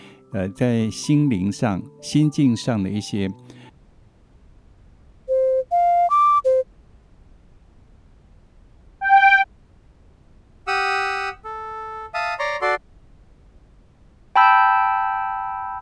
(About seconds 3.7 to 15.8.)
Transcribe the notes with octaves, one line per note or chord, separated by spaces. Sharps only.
C5
F5
D6
C5
G5
G4 F#5 D#6 E6
A4
E5 F5 A5 D#6
C#5 D5 A#5 C6
F#4 A4 D5 C6
G5 A5 B5 E6 G6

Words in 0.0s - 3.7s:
呃，在心灵上、心境上的一些